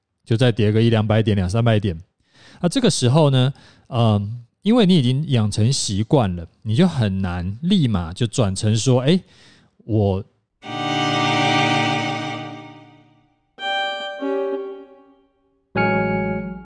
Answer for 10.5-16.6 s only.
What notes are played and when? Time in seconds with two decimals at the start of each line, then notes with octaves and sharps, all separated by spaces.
10.67 A#2 D3 D#4 G4 F#5
13.59 D5 G5
14.20 C#4 G4
15.75 A1 F#3 G#3 G#5 F6 C#7